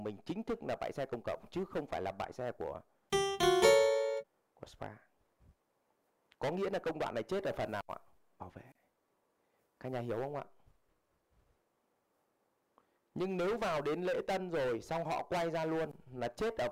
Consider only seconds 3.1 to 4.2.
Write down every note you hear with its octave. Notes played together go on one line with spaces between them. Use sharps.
G4
F4 F#4
A4 A#4 C#5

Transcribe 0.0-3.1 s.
mình chính thức là bãi xe công cộng chứ không phải là bãi xe của